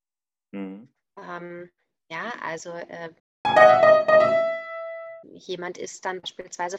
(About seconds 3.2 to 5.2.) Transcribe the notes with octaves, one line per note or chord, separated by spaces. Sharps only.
G#5
D#5 F#5
E5
D#5
D#5
E5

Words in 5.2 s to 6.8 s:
jemand ist dann beispielsweise